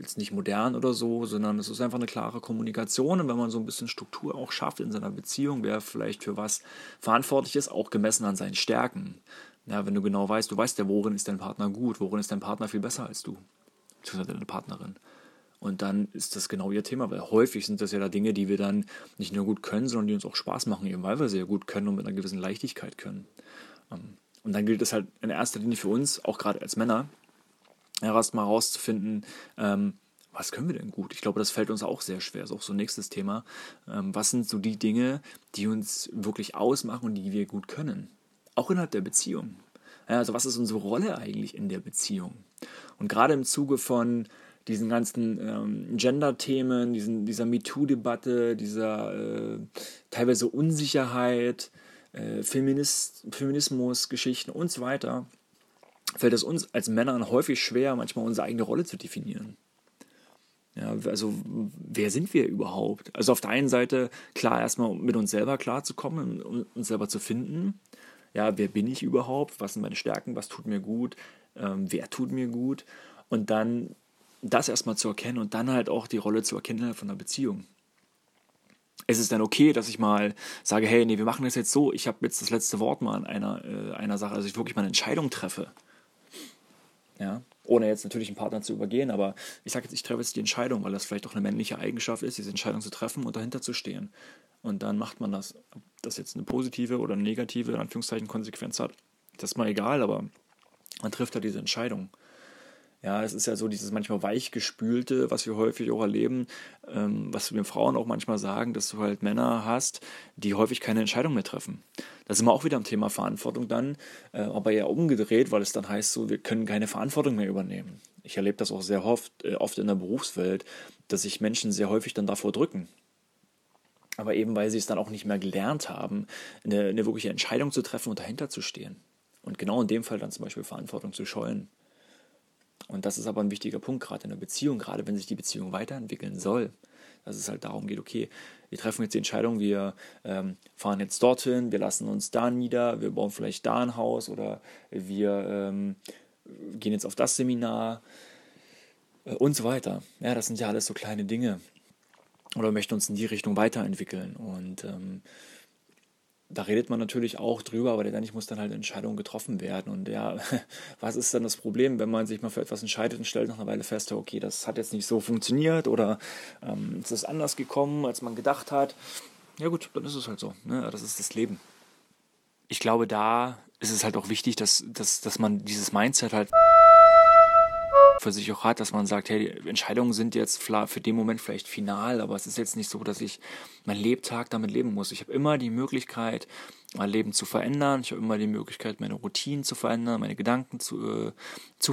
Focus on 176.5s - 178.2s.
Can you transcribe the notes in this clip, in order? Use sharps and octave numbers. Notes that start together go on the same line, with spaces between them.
E5
C#5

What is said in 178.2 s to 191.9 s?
für sich auch hat, dass man sagt, hey, Entscheidungen sind jetzt für den Moment vielleicht final, aber es ist jetzt nicht so, dass ich mein Lebtag damit leben muss. Ich habe immer die Möglichkeit, mein Leben zu verändern. Ich habe immer die Möglichkeit, meine Routinen zu verändern, meine Gedanken zu, äh, zu